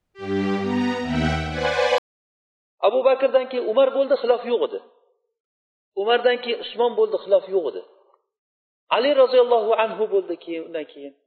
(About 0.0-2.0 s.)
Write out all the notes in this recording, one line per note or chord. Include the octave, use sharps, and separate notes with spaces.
G2 G4
B3 A#5
D#2 E5 F#5 G5
B4 C5 D5 F#5 G#5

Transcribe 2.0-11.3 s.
Abu bakrdan keyin umar bo'ldi xilof yo'q edi. Umardan keyin usmon bo'ldi xilof yo'q edi. Ali roziyallohu anhu bo'ldi keyin undan keyin.